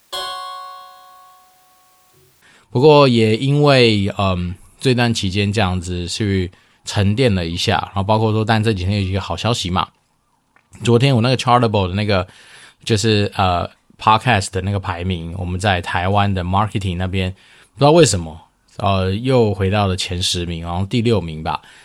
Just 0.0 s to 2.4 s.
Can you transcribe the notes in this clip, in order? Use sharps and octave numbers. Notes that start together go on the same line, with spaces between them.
C#5 F#5 C6 C#6